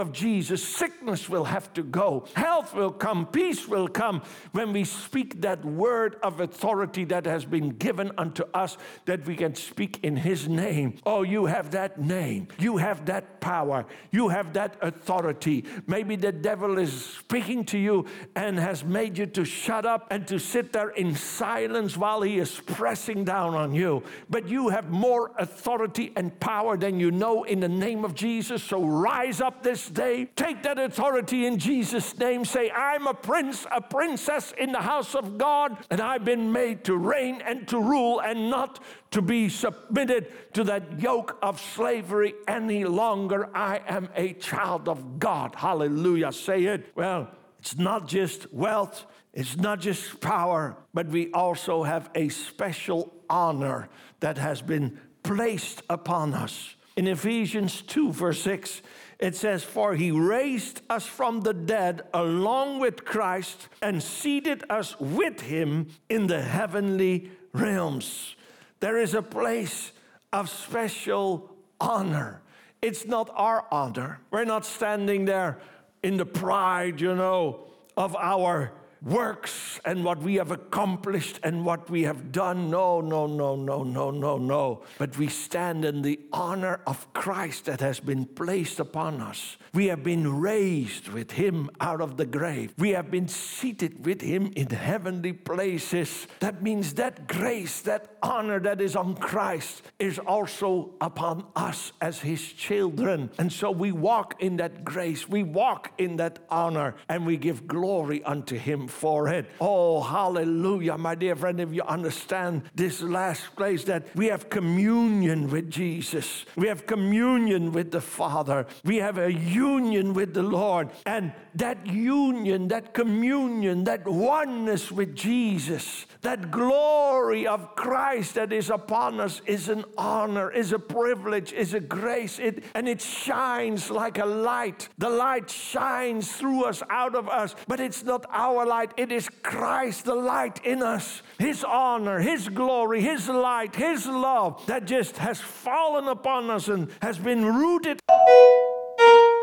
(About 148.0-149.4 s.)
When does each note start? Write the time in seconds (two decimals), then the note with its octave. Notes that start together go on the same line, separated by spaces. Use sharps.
148.09 E5 F#5
148.27 B4
148.98 A#4